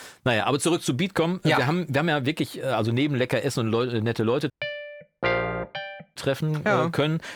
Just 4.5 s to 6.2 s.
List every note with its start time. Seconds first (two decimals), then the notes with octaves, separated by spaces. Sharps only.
4.62 D5
5.23 A#1 F3 G4 F5
5.75 D5 G5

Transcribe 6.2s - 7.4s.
treffen Ja. äh, können,